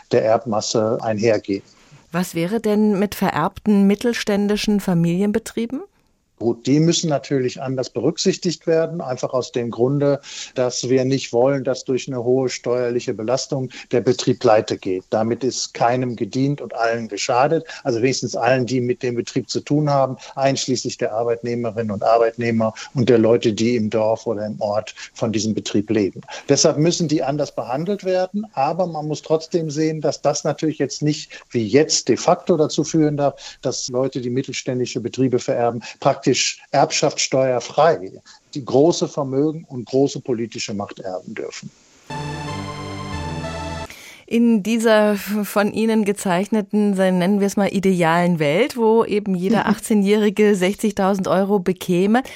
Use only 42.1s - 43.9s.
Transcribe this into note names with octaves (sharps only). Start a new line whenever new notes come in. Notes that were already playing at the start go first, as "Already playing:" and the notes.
Already playing: E2 D3 A5
G2 D3 C6
E2 D3 A5
E5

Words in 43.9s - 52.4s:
In dieser von Ihnen gezeichneten, nennen wir es mal, idealen Welt, wo eben jeder 18-Jährige 60.000 Euro bekäme,